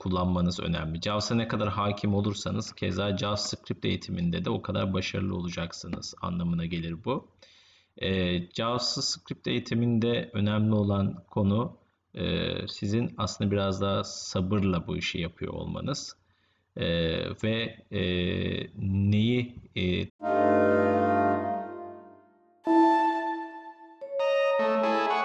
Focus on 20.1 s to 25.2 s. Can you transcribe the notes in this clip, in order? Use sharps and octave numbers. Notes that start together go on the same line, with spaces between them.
G2 A3 D#4 F4
E4 A5
C#5
D#5 A#5
A3
E4 G#4 A4
C#5 F#5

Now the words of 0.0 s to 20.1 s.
kullanmanız önemli. JAWS'a ne kadar hakim olursanız keza JavaScript eğitiminde de o kadar başarılı olacaksınız anlamına gelir bu. Ee, JavaScript eğitiminde önemli olan konu e, sizin aslında biraz daha sabırla bu işi yapıyor olmanız. Ee, ve e, neyi e,